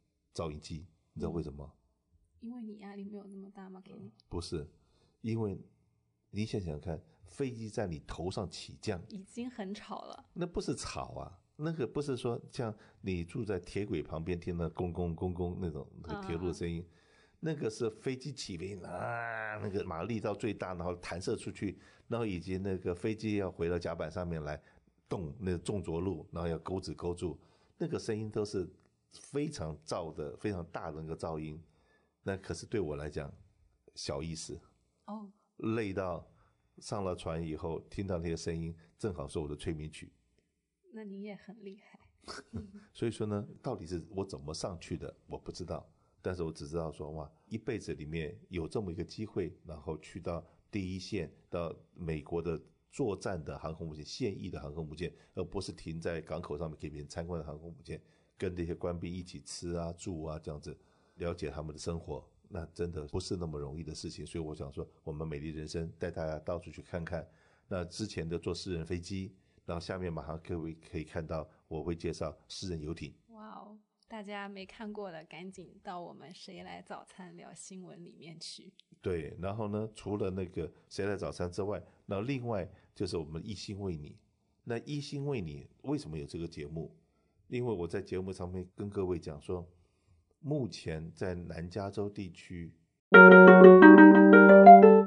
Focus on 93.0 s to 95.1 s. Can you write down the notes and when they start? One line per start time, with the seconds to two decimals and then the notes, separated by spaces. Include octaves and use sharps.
93.14 F#3 A#4
93.31 A#4
93.47 F#4
93.64 F#4
93.82 G3 D#4
93.98 D#4
94.15 D#4
94.33 A#4
94.49 D5
94.66 F5
94.82 A4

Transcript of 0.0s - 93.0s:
噪音机。你知道为什么？因为你压力没有那么大吗？给你？不是，因为你想想看，飞机在你头上起降，已经很吵了。那不是吵啊，那个不是说像你住在铁轨旁边听到“公公公公”那种那个铁路的声音，啊、那个是飞机起飞啊，那个马力到最大，然后弹射出去，然后以及那个飞机要回到甲板上面来动那个重着陆，然后要钩子钩住，那个声音都是。非常噪的、非常大的那个噪音，那可是对我来讲小意思哦。累到上了船以后，听到那些声音，正好是我的催眠曲。那你也很厉害。所以说呢，到底是我怎么上去的，我不知道。但是我只知道说，哇，一辈子里面有这么一个机会，然后去到第一线，到美国的作战的航空母舰、现役的航空母舰，而不是停在港口上面给别人参观的航空母舰。跟这些官兵一起吃啊、住啊，这样子了解他们的生活，那真的不是那么容易的事情。所以我想说，我们美丽人生带大家到处去看看。那之前的坐私人飞机，然后下面马上各位可以看到，我会介绍私人游艇。哇哦，大家没看过的，赶紧到我们《谁来早餐聊新闻》里面去。对，然后呢，除了那个《谁来早餐》之外，那另外就是我们一心为你。那一心为你为什么有这个节目？因为我在节目上面跟各位讲说，目前在南加州地区，